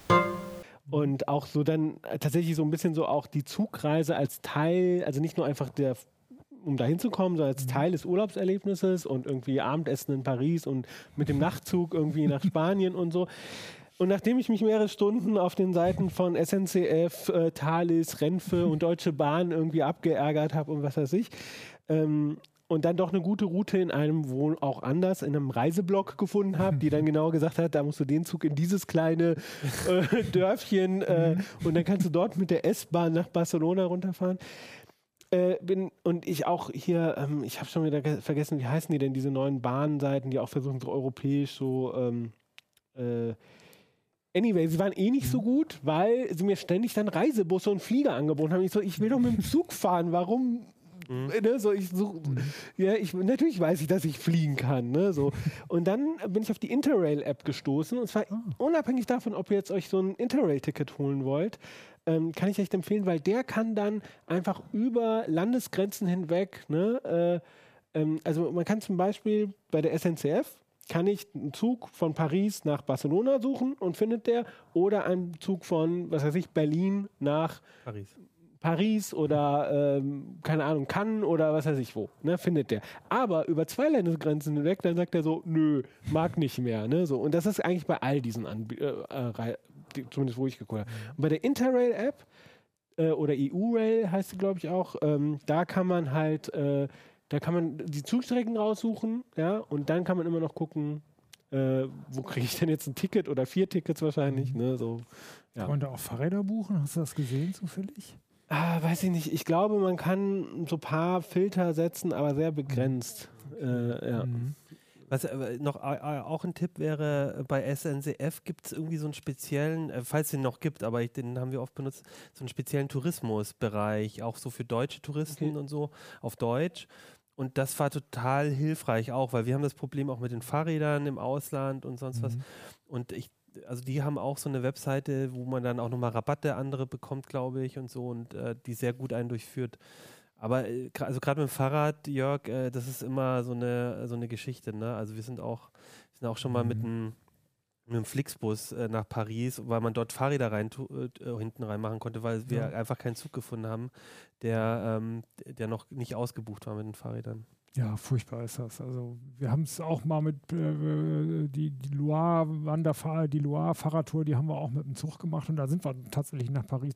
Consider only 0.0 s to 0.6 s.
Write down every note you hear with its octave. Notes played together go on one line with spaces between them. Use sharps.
F3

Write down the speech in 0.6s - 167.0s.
und auch so dann tatsächlich so ein bisschen so auch die Zugreise als Teil, also nicht nur einfach der um da hinzukommen, sondern als mhm. Teil des Urlaubserlebnisses und irgendwie Abendessen in Paris und mit dem Nachtzug irgendwie nach Spanien und so. Und nachdem ich mich mehrere Stunden auf den Seiten von SNCF, äh, Thalys, Renfe und Deutsche Bahn irgendwie abgeärgert habe und was weiß ich, ähm, und dann doch eine gute Route in einem wohl auch anders, in einem Reiseblock gefunden habe, die dann genau gesagt hat, da musst du den Zug in dieses kleine äh, Dörfchen äh, und dann kannst du dort mit der S-Bahn nach Barcelona runterfahren. Äh, bin, und ich auch hier, ähm, ich habe schon wieder vergessen, wie heißen die denn, diese neuen Bahnseiten, die auch versuchen, so europäisch so. Ähm, äh, anyway, sie waren eh nicht so gut, weil sie mir ständig dann Reisebusse und Flieger angeboten haben. Ich so, ich will doch mit dem Zug fahren, warum Mhm. Ne, so, ich such, mhm. ja, ich, natürlich weiß ich, dass ich fliegen kann. Ne, so. Und dann bin ich auf die Interrail-App gestoßen. Und zwar oh. unabhängig davon, ob ihr jetzt euch so ein Interrail-Ticket holen wollt, ähm, kann ich echt empfehlen, weil der kann dann einfach über Landesgrenzen hinweg, ne, äh, ähm, also man kann zum Beispiel bei der SNCF, kann ich einen Zug von Paris nach Barcelona suchen und findet der oder einen Zug von, was weiß ich, Berlin nach Paris. Paris oder ähm, keine Ahnung, Cannes oder was weiß ich wo, ne, findet der. Aber über zwei Landesgrenzen hinweg, dann sagt er so, nö, mag nicht mehr, ne, so. Und das ist eigentlich bei all diesen Anbietern, äh, die, zumindest wo ich geguckt habe. Und bei der Interrail-App äh, oder EU-Rail heißt sie, glaube ich auch, ähm, da kann man halt, äh, da kann man die Zugstrecken raussuchen, ja, und dann kann man immer noch gucken, äh, wo kriege ich denn jetzt ein Ticket oder vier Tickets wahrscheinlich, ne, so. Ja. Kann man da auch Fahrräder buchen? Hast du das gesehen zufällig? Ah, weiß ich nicht. Ich glaube, man kann so ein paar Filter setzen, aber sehr begrenzt. Äh, ja. Mhm. Was äh, noch äh, auch ein Tipp wäre, bei SNCF gibt es irgendwie so einen speziellen, äh, falls es den noch gibt, aber ich, den haben wir oft benutzt, so einen speziellen Tourismusbereich, auch so für deutsche Touristen okay. und so auf Deutsch. Und das war total hilfreich auch, weil wir haben das Problem auch mit den Fahrrädern im Ausland und sonst mhm. was. Und ich also die haben auch so eine Webseite, wo man dann auch nochmal Rabatte andere bekommt, glaube ich, und so und äh, die sehr gut einen durchführt. Aber äh, also gerade mit dem Fahrrad, Jörg, äh, das ist immer so eine so eine Geschichte, ne? Also wir sind auch sind auch schon mal mhm. mit einem mit einem Flixbus äh, nach Paris, weil man dort Fahrräder rein, äh, hinten reinmachen konnte, weil wir ja. einfach keinen Zug gefunden haben, der, ähm, der noch nicht ausgebucht war mit den Fahrrädern. Ja, furchtbar ist das. Also wir haben es auch mal mit äh, die, die Loire Wanderfahrt, die Loire Fahrradtour, die haben wir auch mit dem Zug gemacht und da sind wir tatsächlich nach Paris.